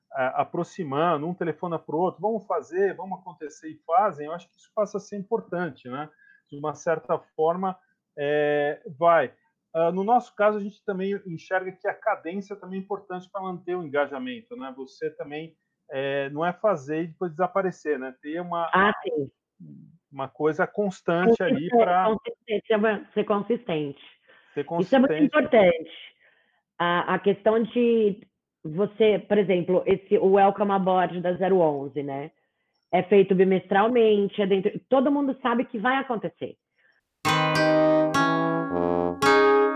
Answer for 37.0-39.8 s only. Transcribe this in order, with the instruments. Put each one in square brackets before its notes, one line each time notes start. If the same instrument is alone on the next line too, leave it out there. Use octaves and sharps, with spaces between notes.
[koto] D#3 C4 B4
[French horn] D#4 [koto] G4
[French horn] E3 [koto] C#4
[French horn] F2
[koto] C#4 D#4 [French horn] G#4